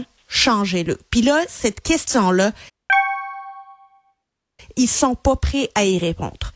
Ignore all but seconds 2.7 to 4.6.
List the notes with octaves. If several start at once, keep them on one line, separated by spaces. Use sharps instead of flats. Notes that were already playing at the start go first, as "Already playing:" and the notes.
G5 C#6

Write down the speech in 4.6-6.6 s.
ils sont pas prêts à y répondre.